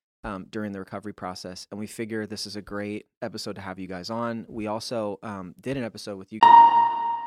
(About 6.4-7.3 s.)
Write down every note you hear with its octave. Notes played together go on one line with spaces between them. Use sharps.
A#5